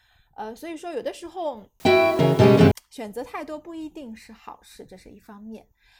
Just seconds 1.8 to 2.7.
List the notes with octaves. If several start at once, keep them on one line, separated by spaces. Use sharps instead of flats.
E4 F#4 E5 G5
C#3 E3 A#4
B2 G3 G#3 C#4 G4 G#4
E2 G2 C#3 E3 G#3 C4